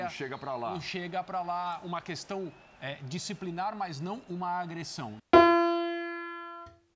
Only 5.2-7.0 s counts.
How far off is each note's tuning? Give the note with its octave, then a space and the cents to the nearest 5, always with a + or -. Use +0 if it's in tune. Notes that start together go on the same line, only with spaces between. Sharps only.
F4 -45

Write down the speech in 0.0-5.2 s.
Não chega para lá. Não chega para lá. Uma questão é, disciplinar, mas não uma agressão.